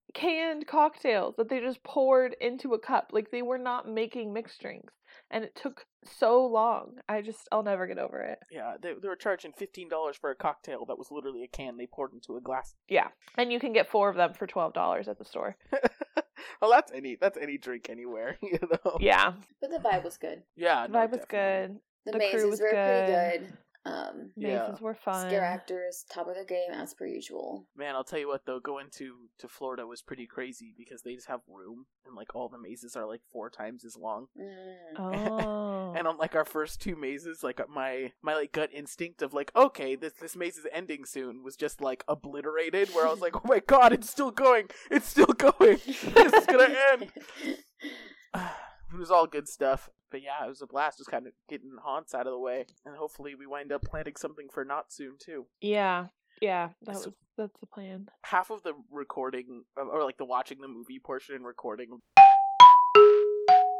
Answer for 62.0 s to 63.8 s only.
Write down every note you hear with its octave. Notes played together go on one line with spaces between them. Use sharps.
G5
B5
G#4
F#5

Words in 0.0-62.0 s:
Canned cocktails that they just poured into a cup. Like they were not making mixed drinks. And it took so long. I just, I'll never get over it. Yeah, they, they were charging fifteen dollars for a cocktail that was literally a can they poured into a glass. Yeah. And you can get four of them for $12 at the store. well, that's any that's any drink anywhere, you know. Yeah. But the vibe was good. yeah. The no, vibe was definitely. good. The, The crew was were pretty good. Good. Um, Yeah. Mazes were fun. scare actors, top of the game as per usual. Man, I'll tell you what though, going to to Florida was pretty crazy because they just have room and like all the mazes are like four times as long. Mm. Oh. And on like our first two mazes, like my my like gut instinct of like, okay, this this maze is ending soon was just like obliterated. Where I was like, oh my god, it's still going, it's still going, this is gonna end. it was all good stuff, but yeah, it was a blast. Just kind of getting haunts out of the way, and hopefully we wind up planning something for not soon too. yeah. Yeah. That So- was, that's the plan. Half of the recording, uh, or like the watching the movie portion and recording of